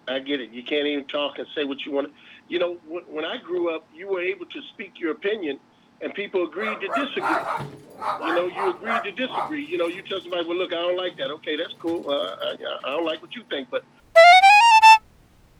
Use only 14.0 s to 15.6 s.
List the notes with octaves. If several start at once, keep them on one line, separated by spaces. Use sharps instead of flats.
E5
F5
F#5
G5
G#5
A#5
A5
A5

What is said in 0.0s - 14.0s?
I get it. You can't even talk and say what you want. You know, when I grew up, you were able to speak your opinion, and people agreed to disagree. You know, you agreed to disagree. You know, you tell somebody, well, look, I don't like that. Okay, that's cool. Uh, I, I don't like what you think, but